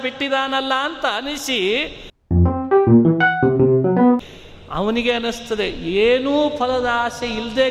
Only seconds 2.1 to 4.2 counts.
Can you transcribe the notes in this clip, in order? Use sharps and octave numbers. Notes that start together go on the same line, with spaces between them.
F2
C4
G4
A#2
E3
F#5
C3
C3
F#3
B3